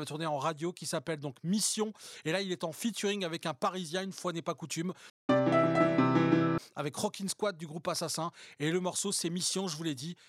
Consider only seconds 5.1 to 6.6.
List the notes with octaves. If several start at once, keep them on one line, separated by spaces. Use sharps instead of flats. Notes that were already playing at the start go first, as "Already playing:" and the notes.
C3 D5
E3
E5
E3
E5
E3
C3
E3
E3